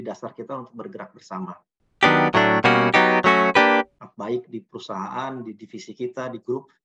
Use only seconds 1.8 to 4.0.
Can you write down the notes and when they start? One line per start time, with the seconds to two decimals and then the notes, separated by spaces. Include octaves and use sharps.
2.03 D#3 F#3 B3 D4 G4
2.34 A2 F#3 A3 D4
2.64 B2 G3 A#3 C#4 F#4
2.94 F#3 B3 D#4 G4
3.24 F#3 A3 C#4 F#4
3.55 A#3 D4 G4 B4